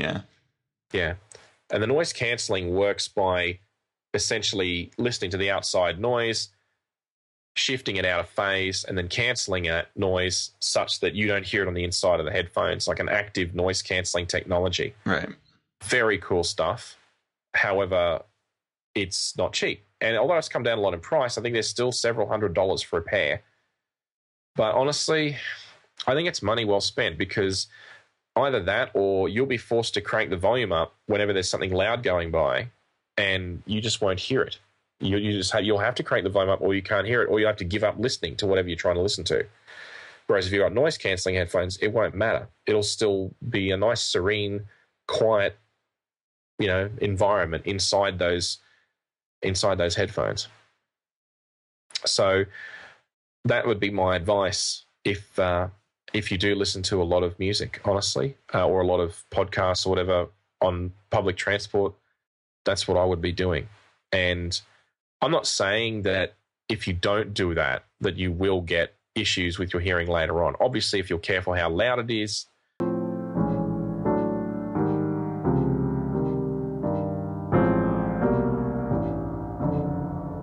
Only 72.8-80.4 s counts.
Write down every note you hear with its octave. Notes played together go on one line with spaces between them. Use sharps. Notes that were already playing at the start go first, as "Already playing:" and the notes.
Already playing: A2 F3 A3 C4 F4
A#1 A2 E3 G#3 C#4
A2 F#3 A3 D4
G#2 D#3 G3
C#2 C3 F3 G#3
C3 D#3 G3
G2 D#3 G3
A1 A2 F3 G#3 C4
C2 B2 G3 A#3
A1 G2 E3
F#1 F2 D3